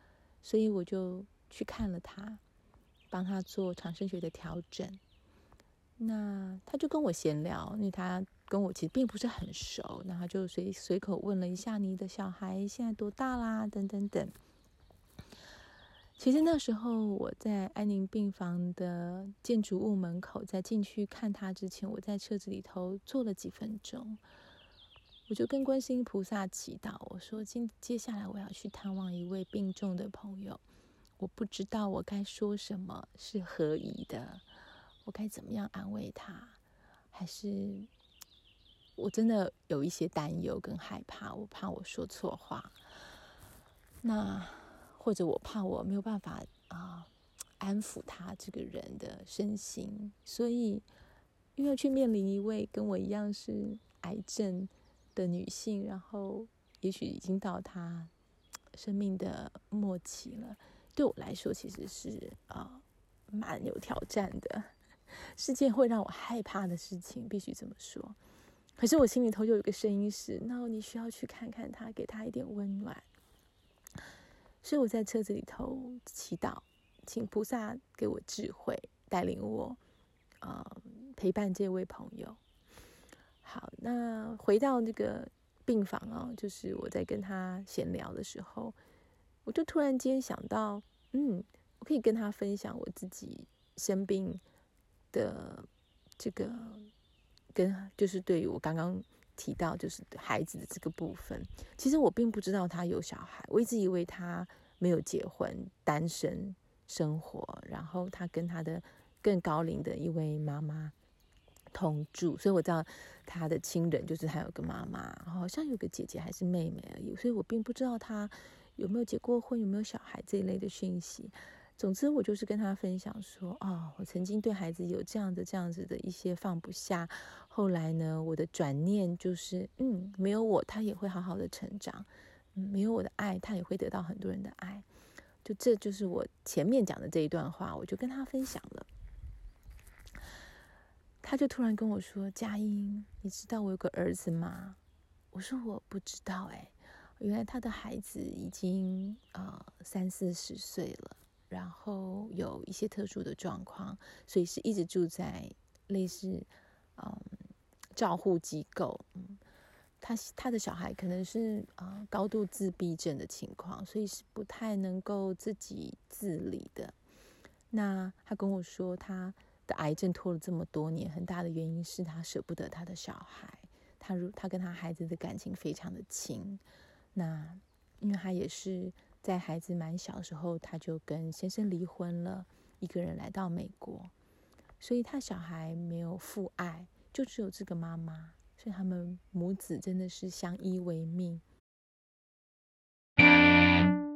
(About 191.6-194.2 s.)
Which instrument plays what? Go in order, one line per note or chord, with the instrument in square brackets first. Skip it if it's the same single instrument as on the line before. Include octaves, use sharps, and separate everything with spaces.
[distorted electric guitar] F2 [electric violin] D4 [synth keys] D7